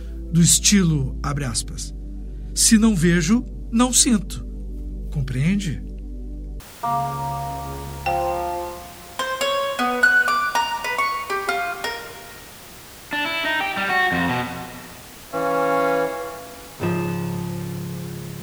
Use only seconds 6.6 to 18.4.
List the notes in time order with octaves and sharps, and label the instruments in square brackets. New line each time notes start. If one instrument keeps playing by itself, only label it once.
[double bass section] C#2 [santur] A#3
[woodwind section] F3 [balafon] G5
[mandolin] C5
C#5
B3
F#6
D6
A#5
B4
C#6
G4
F4
A#4
[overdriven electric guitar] D4
E4
D#4
G4
G3
F#4
F2
B2
[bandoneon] E3 [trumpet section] C#4 F5
[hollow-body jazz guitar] C#2 G#2 F3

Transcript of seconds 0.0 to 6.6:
do estilo, abre aspas, se não vejo, não sinto. Compreende?